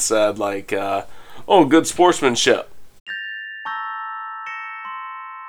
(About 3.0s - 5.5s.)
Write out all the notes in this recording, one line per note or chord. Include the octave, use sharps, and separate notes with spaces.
G6 A6 A#6 F7
A5 A#5 C#6 E6 G6 A#6
A#6 C#7 E7 G7
C6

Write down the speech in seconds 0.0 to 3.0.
said like, uh, "Oh, good sportsmanship."